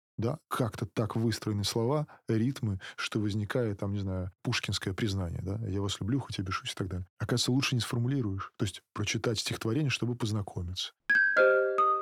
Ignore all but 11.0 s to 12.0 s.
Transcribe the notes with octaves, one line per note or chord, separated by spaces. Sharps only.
G#6
G6
G4 C5 D#5 F6
D#6